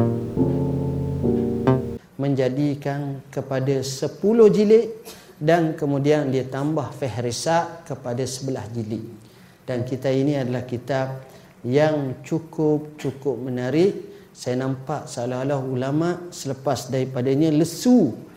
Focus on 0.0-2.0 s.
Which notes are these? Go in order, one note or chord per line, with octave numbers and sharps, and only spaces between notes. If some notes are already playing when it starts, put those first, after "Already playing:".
Already playing: A1 G2 A#2 D#3 G3 C4
F1 F2 C#3
A#2 G3 A#3 D4 F#4
C3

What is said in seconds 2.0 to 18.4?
menjadikan kepada 10 jilid dan kemudian dia tambah fihrisat kepada sebelah jilid. Dan kita ini adalah kitab yang cukup-cukup menarik. Saya nampak seolah-olah ulama selepas daripadanya lesu